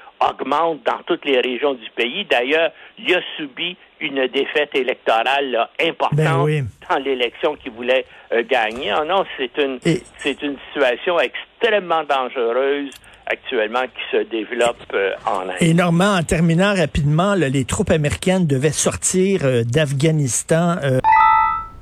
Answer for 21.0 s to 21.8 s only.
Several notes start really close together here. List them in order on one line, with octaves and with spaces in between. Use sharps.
A5 A#5 B6 D#6 E6